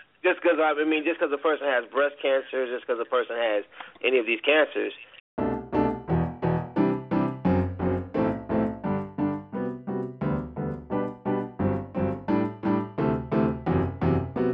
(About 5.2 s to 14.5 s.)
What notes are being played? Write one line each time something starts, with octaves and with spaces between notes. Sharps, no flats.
C2 B2 A3 D4 A4
C2 B2 A3 D4 A4
E1 E2 B2
E1 E2 B2
C3 E3 G3 D4
C3 E3 G3 D4
F#1 F#2 F#3 C4
F#1 F#2 F#3 C4
B1 A2 E3 A3 C4
B1 A2 E3 A3 C4
G2 D3 G3 D4
G2 D3 G3 D4
C3 G3 B3 F#4
C3 G3 B3 F#4
E1 D2 D3 G3 B3
E1 D2 D3 G3 B3
B2 G3 D4 G4 B4
B2 G3 D4 G4 B4
G1 G2 F#3 C4
G1 G2 F#3 C4
A2 G3 D4
A2 G3 D4
D2 C3 E3 A3
D2 C3 E3 A3
F#1 E2 C3 F#3
F#1 E2 C3 F#3
C3 F#3 B3 F#4